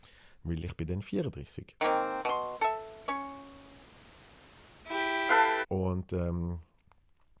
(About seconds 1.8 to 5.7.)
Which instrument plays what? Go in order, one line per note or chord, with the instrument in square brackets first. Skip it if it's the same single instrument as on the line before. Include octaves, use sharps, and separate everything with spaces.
[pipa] D#3 G#3 A#3 C4
B2 C6
A4 E5
C#4 C#6
[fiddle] E4 G4
[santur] A4 B4 F5